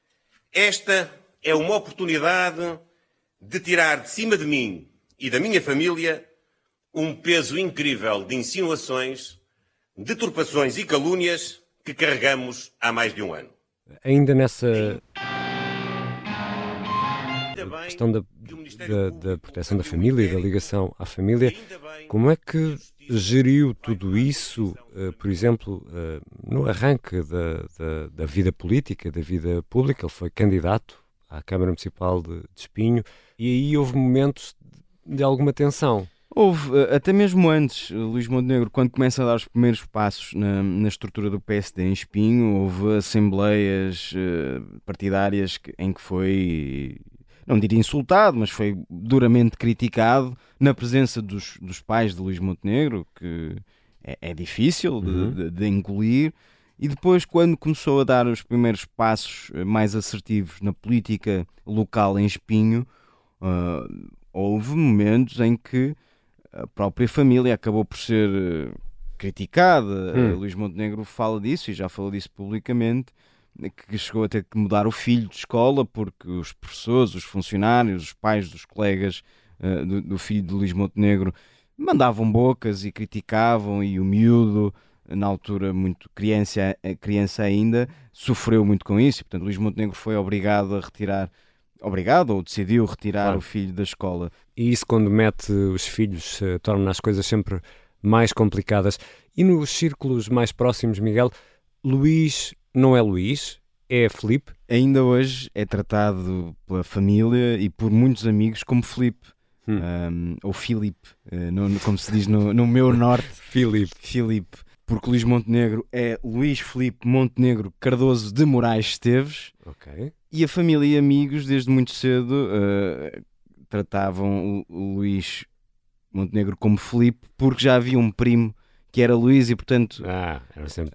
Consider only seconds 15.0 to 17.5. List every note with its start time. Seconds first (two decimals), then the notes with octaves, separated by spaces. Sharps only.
15.17 B1 G4
16.26 G2 G#3
16.85 A2 C6
17.00 C3 G#4
17.29 F5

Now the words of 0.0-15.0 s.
esta é uma oportunidade de tirar de cima de mim e da minha família um peso incrível de insinuações, deturpações e calúnias que carregamos há mais de um ano. Ainda nessa